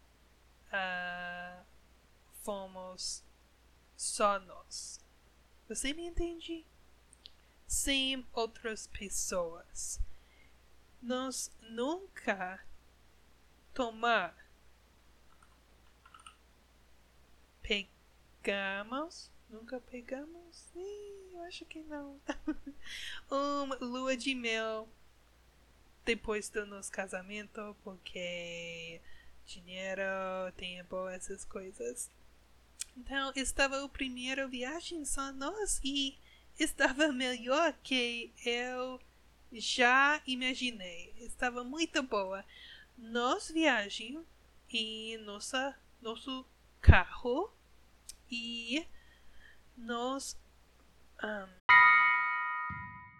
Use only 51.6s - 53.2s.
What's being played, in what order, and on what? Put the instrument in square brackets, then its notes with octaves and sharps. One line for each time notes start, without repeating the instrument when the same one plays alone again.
[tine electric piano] B5 D#6 F6 A#6 C7 C#7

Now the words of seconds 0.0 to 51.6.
uh, fomos só nós. Você me entende? Sem outras pessoas. Nós nunca tomar pegamos nunca pegamos Ih, eu acho que não uma lua de mel depois do nosso casamento porque dinheiro tempo essas coisas então, estava o primeiro viagem só nós e estava melhor que eu já imaginei. Estava muito boa. Nós viajamos em nossa, nosso carro e nós um,